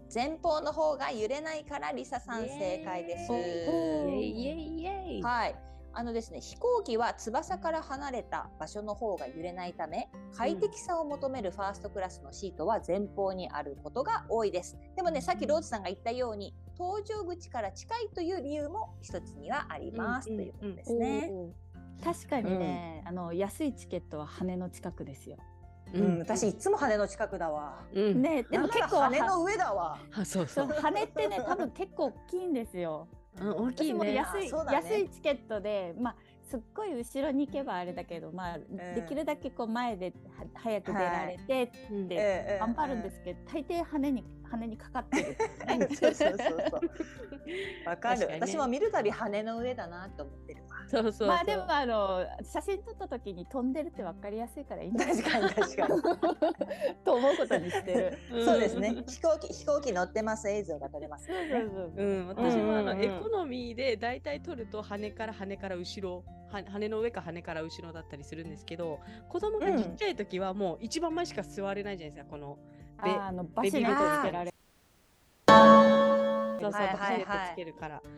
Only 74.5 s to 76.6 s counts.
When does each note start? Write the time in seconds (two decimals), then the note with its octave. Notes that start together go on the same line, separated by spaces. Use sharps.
75.48 A3 C#5